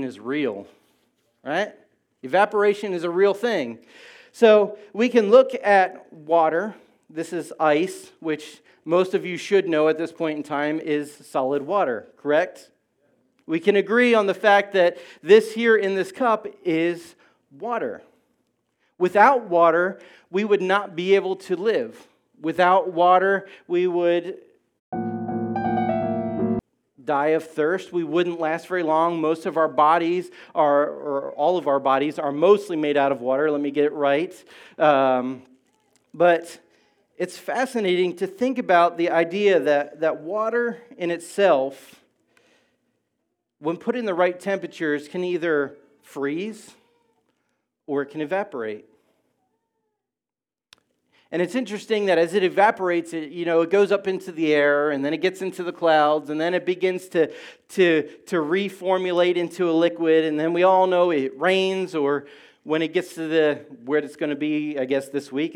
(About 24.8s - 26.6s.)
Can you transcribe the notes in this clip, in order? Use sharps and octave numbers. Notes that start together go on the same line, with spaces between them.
A2 F3 A#3 F#5
A2 F3 A#3 F#5
G5
A2 F3 A#3 F#5
F#5
E5
A2 F3 A#3
A2 F#3 A#3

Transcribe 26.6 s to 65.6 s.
die of thirst. We wouldn't last very long. Most of our bodies are, or all of our bodies, are mostly made out of water. Let me get it right. Um, but it's fascinating to think about the idea that, that water in itself, when put in the right temperatures, can either freeze or it can evaporate. And it's interesting that as it evaporates, it, you know, it goes up into the air and then it gets into the clouds and then it begins to, to, to reformulate into a liquid. And then we all know it rains or when it gets to the where it's going to be, I guess this week,